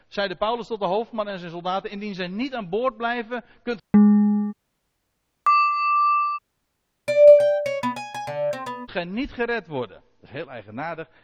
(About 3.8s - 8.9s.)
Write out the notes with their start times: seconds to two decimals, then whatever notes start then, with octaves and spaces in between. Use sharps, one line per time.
3.94 G#3
5.46 D6
7.08 D5
7.27 D5
7.40 G5
7.66 C#5
7.83 B3
7.96 G#5
8.14 G#5
8.27 D3
8.53 C4
8.66 B3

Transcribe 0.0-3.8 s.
Zeide Paulus tot de hoofdman en zijn soldaten, indien zij niet aan boord blijven, kunt